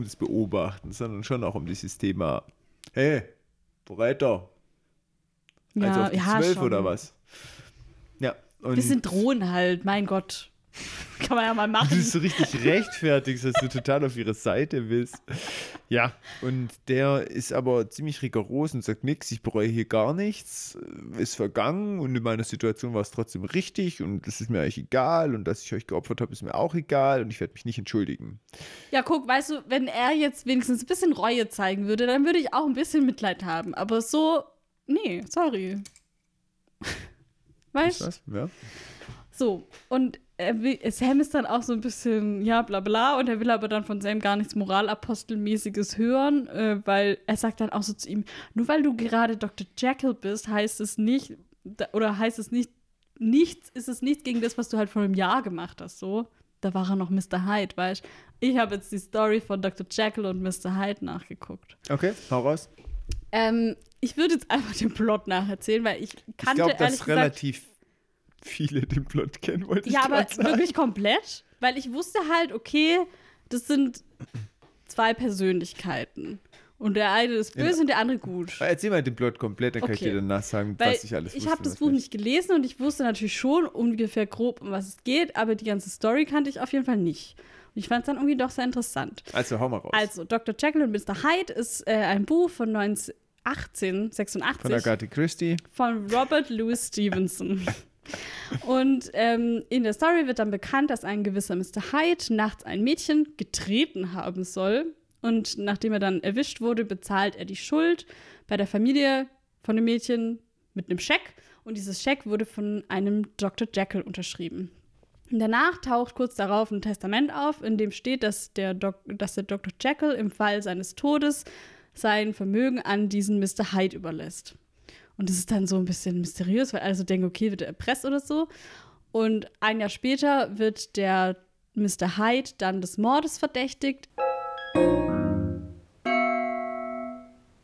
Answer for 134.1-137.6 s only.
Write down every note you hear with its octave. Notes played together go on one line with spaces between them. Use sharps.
B4 C5 F5 G#5 E6
G#6
A#1 D4 D#4 F4 C5 C#5
E2 G2
B3 F#4 E5 F5 E6 C#7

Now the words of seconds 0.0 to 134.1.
das Beobachten, sondern schon auch um dieses Thema, hey, Also Ja, auf die ja, zwölf schon. oder was? Ja. Und Bisschen drohen halt, mein Gott. Kann man ja mal Du machen. bist so richtig rechtfertigst, dass du total auf ihre Seite bist. Ja, und der ist aber ziemlich rigoros und sagt nichts, ich bereue hier gar nichts, ist vergangen und in meiner Situation war es trotzdem richtig und es ist mir eigentlich egal und dass ich euch geopfert habe, ist mir auch egal und ich werde mich nicht entschuldigen. Ja, guck, weißt du, wenn er jetzt wenigstens ein bisschen Reue zeigen würde, dann würde ich auch ein bisschen Mitleid haben. Aber so, nee, sorry. Weißt du? das? Ja. So, und er will, Sam ist dann auch so ein bisschen, ja, bla bla, und er will aber dann von Sam gar nichts Moralapostelmäßiges hören, äh, weil er sagt dann auch so zu ihm, nur weil du gerade Dr. Jekyll bist, heißt es nicht, oder heißt es nicht, nichts, ist es nichts gegen das, was du halt vor einem Jahr gemacht hast, so. Da war er noch Mr. Hyde, weißt du. Ich habe jetzt die Story von Dr. Jekyll und Mr. Hyde nachgeguckt. Okay, hau raus. Ähm, ich würde jetzt einfach den Plot nacherzählen, weil ich Ich kannte glaube, ehrlich dass gesagt relativ viele den Plot kennen, wollte Ja, ich aber sagen. wirklich komplett, weil ich wusste halt, okay, das sind zwei Persönlichkeiten. Und der eine ist böse Ja. und der andere gut. Erzähl mal den Plot komplett, dann kann ich Okay. dir danach sagen, Weil was ich alles wusste. habe das Buch nicht. nicht gelesen und ich wusste natürlich schon ungefähr grob, um was es geht, aber die ganze Story kannte ich auf jeden Fall nicht. Und ich fand es dann irgendwie doch sehr interessant. Also hau mal raus. Also, Dr. Jekyll und Mr. Hyde ist äh, ein Buch von 19, Von 1886 Agatha Christie. von Robert Louis Stevenson. Und ähm, in der Story wird dann bekannt, dass ein gewisser Mr. Hyde nachts ein Mädchen getreten haben soll. Und nachdem er dann erwischt wurde, bezahlt er die Schuld bei der Familie von dem Mädchen mit einem Scheck. Und dieses Scheck wurde von einem Dr. Jekyll unterschrieben. Und danach taucht kurz darauf ein Testament auf, in dem steht, dass der, Dok dass der Dr. Jekyll im Fall seines Todes sein Vermögen an diesen Mr. Hyde überlässt. Und das ist dann so ein bisschen mysteriös, weil also denken, okay, wird er erpresst oder so. Und ein Jahr später wird der Mr. Hyde dann des Mordes verdächtigt,